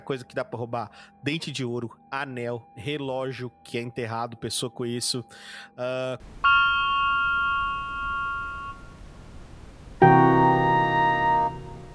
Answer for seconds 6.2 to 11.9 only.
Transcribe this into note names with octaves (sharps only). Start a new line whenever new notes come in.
C#6 F6 F7
C3 E3 A#3 D#4 F#4 G5 A#5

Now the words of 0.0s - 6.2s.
coisa que dá pra roubar: dente de ouro, anel, relógio que é enterrado, pessoa com isso, uh,